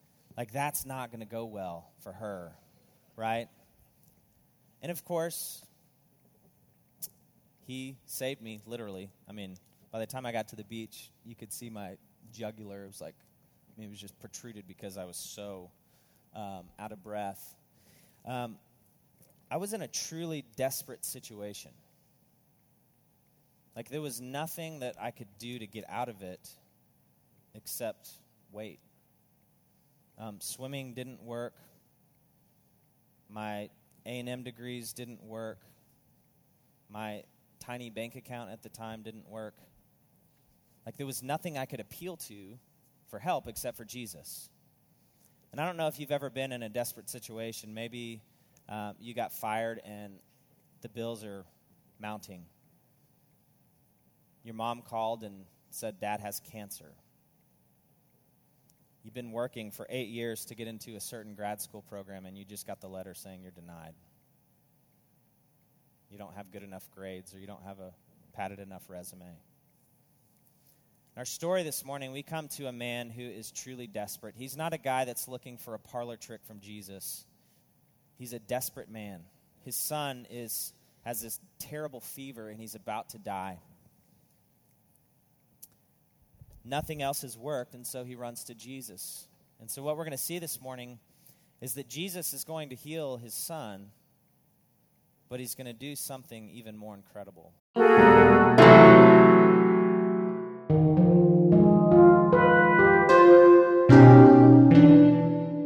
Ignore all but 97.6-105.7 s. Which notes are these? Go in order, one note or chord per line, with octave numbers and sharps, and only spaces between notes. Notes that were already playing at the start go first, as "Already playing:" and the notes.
A#3 F#4 G#4 A4
E1 G3 A#5
C3 E3 F#3 A3
D#3
F3
G#3
F4
B4
G4
F4 C5
B2 C#4 D#4 G4
E3 D4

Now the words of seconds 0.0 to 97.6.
Like that's not going to go well for her, right? And of course, he saved me literally. I mean, by the time I got to the beach, you could see my jugular. It was like, It was just protruded because I was so um, out of breath. Um, I was in a truly desperate situation. Like, there was nothing that I could do to get out of it except wait. Um, swimming didn't work. My A&M degrees didn't work. My tiny bank account at the time didn't work. Like, there was nothing I could appeal to for help except for Jesus. And I don't know if you've ever been in a desperate situation. Maybe uh, you got fired and the bills are mounting. Your mom called and said, Dad has cancer. You've been working for eight years to get into a certain grad school program, and you just got the letter saying you're denied. You don't have good enough grades, or you don't have a padded enough resume. In our story this morning, we come to a man who is truly desperate. He's not a guy that's looking for a parlor trick from Jesus. He's a desperate man. His son is, has this terrible fever and he's about to die. Nothing else has worked, and so he runs to Jesus. And so, what we're going to see this morning is that Jesus is going to heal his son, but he's going to do something even more incredible.